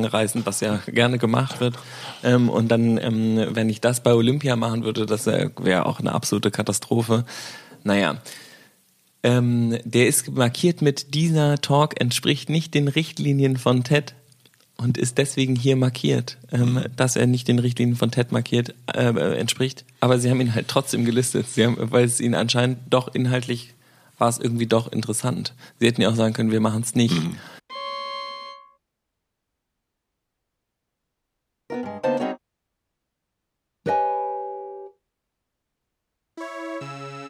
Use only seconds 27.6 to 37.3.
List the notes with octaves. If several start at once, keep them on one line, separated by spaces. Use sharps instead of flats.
C#5 C6
B3 F4 A#4
G2 G#3
D3 A#3 B3 D#4 C5 A5
G3 C4 D#4 F#4 G#4 C#5
G4 B4 C#5 D#5 E5 G#5
E4 C#5
C#3 E6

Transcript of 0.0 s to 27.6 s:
reißen, was ja gerne gemacht wird. Ähm, und dann, ähm, wenn ich das bei Olympia machen würde, das wäre auch eine absolute Katastrophe. Naja. Ähm, der ist markiert mit dieser Talk entspricht nicht den Richtlinien von TED und ist deswegen hier markiert, ähm, dass er nicht den Richtlinien von TED markiert äh, entspricht. Aber sie haben ihn halt trotzdem gelistet, sie haben, weil es ihnen anscheinend doch inhaltlich war es irgendwie doch interessant. Sie hätten ja auch sagen können, wir machen es nicht.